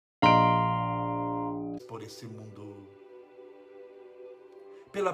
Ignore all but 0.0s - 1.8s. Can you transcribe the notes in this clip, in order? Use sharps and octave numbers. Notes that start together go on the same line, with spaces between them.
A#1 D#5 F5 A#5 C6 D7